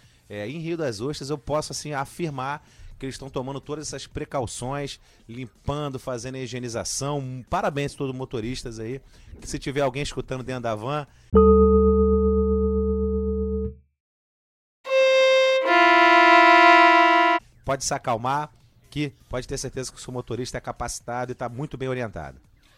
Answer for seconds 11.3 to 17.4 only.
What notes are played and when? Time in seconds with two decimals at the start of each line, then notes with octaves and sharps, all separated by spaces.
11.33 D2 G3 A4 D#6
14.88 C5
15.66 E4 F4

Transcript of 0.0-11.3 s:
É, em Rio das Ostras eu posso assim afirmar que eles estão tomando todas essas precauções, limpando, fazendo a higienização. Parabéns a todos os motoristas aí. Que se tiver alguém escutando dentro da van,